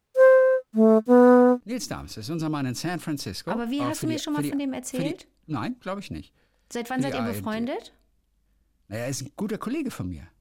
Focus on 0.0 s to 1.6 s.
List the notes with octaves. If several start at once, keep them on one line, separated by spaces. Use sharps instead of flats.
C5
A3
B3